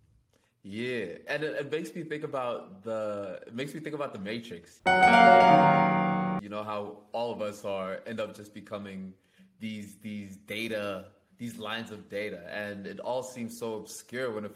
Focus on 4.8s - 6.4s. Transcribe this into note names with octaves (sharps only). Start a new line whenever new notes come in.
F#3 F#5
A#3 F#5
F5
F#3
F5
D#3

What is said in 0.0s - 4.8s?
Yeah, and it, it, makes me think about the it makes me think about the Matrix.